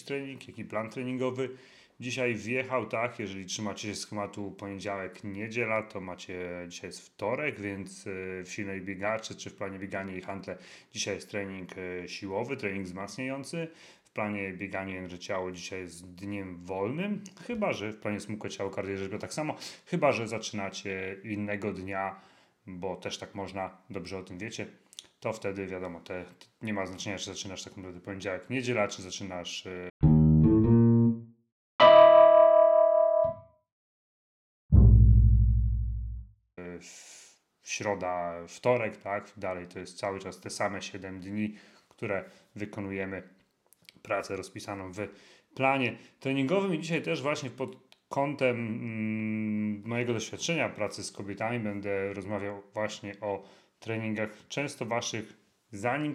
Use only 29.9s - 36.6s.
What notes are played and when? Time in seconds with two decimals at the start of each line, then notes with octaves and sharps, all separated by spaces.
30.03 D#2
30.44 A2
30.64 A#2
31.80 D#5 E5 B5 D6
34.72 A#1 E2 G#2 G3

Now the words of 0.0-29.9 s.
trening, jaki plan treningowy dzisiaj wjechał, tak? Jeżeli trzymacie się schematu poniedziałek, niedziela, to macie dzisiaj jest wtorek, więc e, w silnej biegaczy czy w planie biegania i handle dzisiaj jest trening e, siłowy, trening wzmacniający. W planie biegania jędrze ciało dzisiaj jest dniem wolnym, chyba że w planie smukłe ciało kardio tak samo, chyba że zaczynacie innego dnia, bo też tak można, dobrze o tym wiecie, to wtedy wiadomo, te, nie ma znaczenia, czy zaczynasz tak naprawdę poniedziałek, niedziela, czy zaczynasz